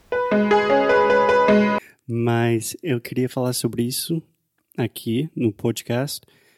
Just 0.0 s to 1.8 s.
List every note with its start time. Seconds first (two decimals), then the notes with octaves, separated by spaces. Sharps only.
0.12 B4
0.31 G#3
0.51 G#4
0.70 C#4
0.89 B4
1.10 B4
1.29 B4
1.48 G#3